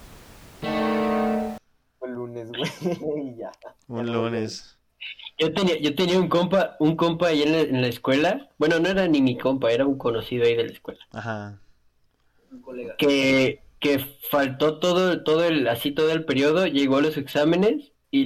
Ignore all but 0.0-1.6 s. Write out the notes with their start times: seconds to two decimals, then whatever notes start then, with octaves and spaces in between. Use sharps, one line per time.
0.64 D3 D#3 A3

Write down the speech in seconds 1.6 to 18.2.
El lunes, güey. y ya. Un lunes. Yo tenía, yo tenía un compa, un compa ahí en la, en la escuela. Bueno, no era ni mi compa, era un conocido ahí de la escuela. Ajá. Un colega. Que, que faltó todo, todo el, así todo el periodo, llegó a los exámenes y